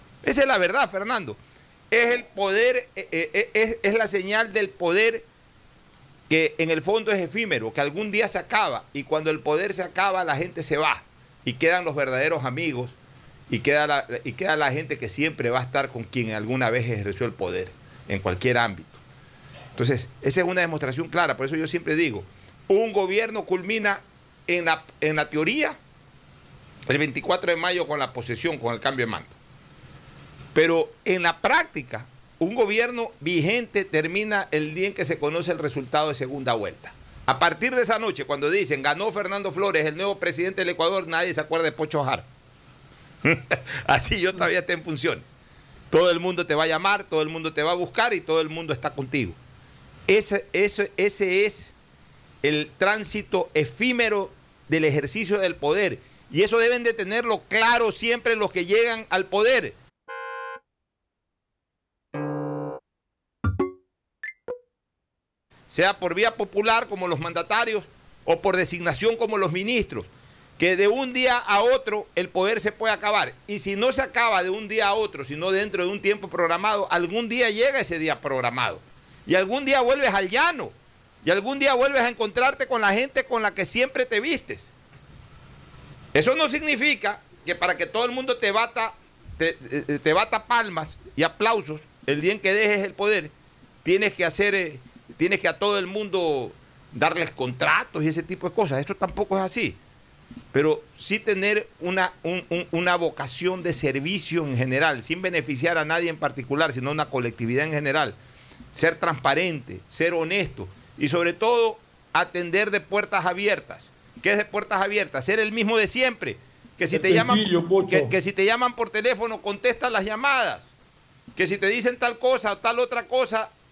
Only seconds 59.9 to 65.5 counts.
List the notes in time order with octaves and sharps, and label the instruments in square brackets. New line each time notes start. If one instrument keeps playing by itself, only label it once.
[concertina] A#4 C5 G#5 C6 F#6
[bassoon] C2 [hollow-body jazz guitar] D3
[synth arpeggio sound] E2 G2 D6 F6
C#4 F#4 C#6 C7
A6 B6 C7
A#4 B4